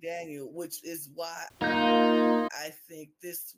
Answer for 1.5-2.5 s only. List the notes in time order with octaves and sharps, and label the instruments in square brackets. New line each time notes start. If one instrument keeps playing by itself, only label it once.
[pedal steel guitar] A#3 G6 [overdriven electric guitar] D#4 [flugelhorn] F4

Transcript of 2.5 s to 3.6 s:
I think this